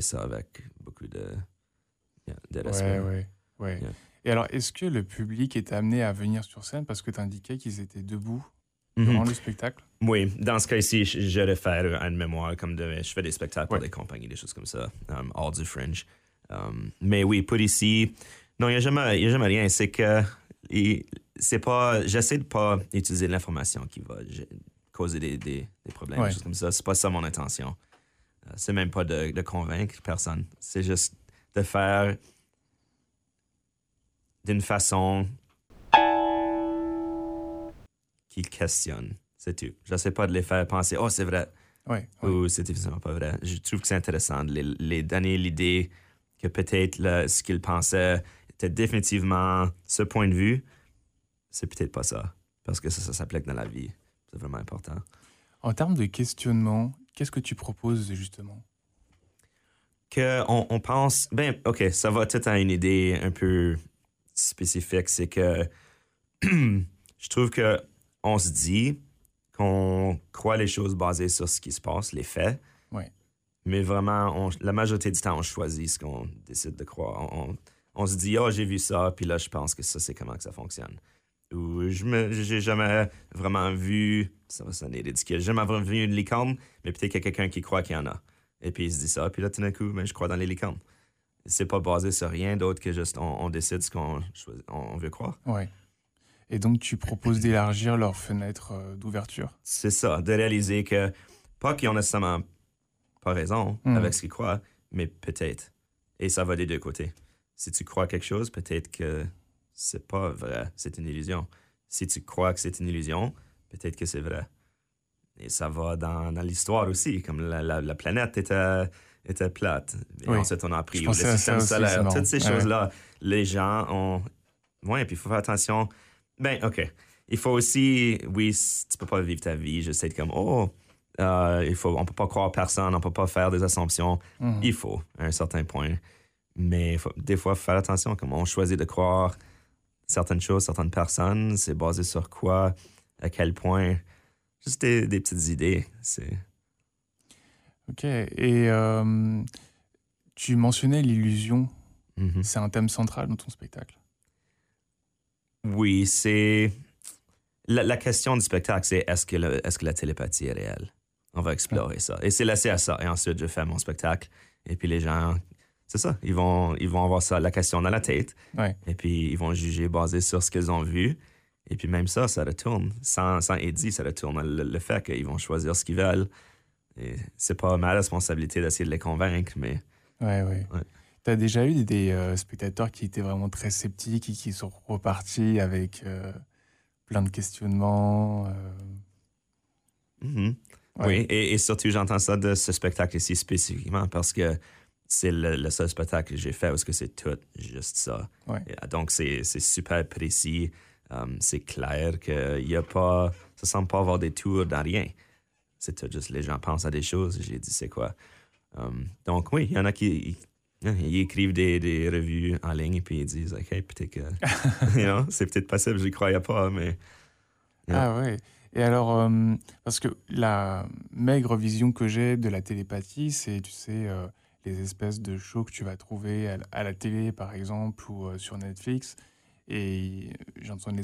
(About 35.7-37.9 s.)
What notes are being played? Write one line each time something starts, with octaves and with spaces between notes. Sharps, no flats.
E4 D5 E5 F#5 G#5 A5